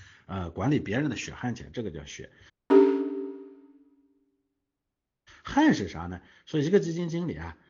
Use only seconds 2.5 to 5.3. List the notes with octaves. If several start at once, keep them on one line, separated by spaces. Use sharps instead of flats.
C#4 D4 G4 A4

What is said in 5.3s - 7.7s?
汗是啥呢？说一个基金经理啊。